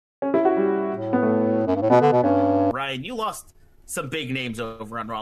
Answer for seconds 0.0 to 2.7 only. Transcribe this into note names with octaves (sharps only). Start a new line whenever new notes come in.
C#4
E4
F#4
G3
A2
B3
A3
F#2
G2
A2
B2 B3
D3
B2
G2 C#4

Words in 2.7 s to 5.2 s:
Ryan, you lost some big names over on Raw.